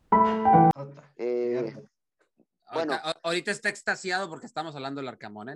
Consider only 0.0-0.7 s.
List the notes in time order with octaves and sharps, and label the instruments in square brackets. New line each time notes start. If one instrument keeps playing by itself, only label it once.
[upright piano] A3 [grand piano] B5
[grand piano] G5
[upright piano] E3 [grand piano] F#5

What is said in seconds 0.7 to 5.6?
Eh, Bueno. Ahorita, ahorita está extasiado porque estamos hablando del Arcamón, ¿eh?